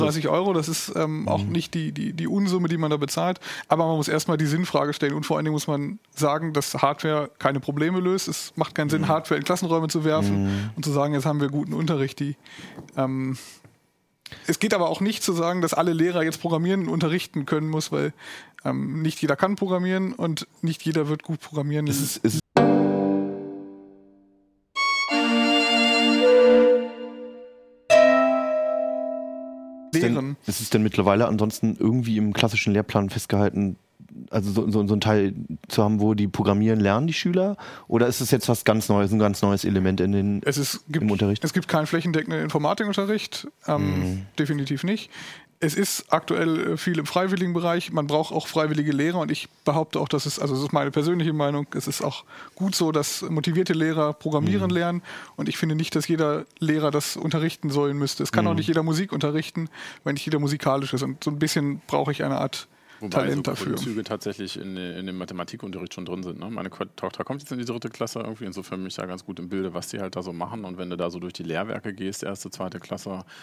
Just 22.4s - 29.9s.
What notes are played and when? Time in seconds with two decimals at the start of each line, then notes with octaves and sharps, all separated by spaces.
22.57 G2 D3 A#3 B3
24.77 C#6
25.11 A#3 D4 F5
26.21 B4
27.90 C4 E4 D#5 E5